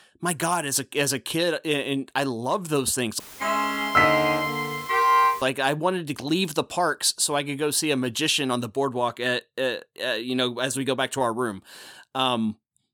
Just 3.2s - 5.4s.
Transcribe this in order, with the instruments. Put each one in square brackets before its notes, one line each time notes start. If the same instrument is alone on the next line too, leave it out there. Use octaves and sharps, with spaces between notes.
[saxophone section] G#3 C#4 E5 [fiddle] C6
[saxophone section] D#2 D3 D#5 [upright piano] E6 B6
[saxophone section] D3 A#3
[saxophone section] G4 A#4 [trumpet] C6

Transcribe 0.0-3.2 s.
my God, as a as a kid, and, I love those things.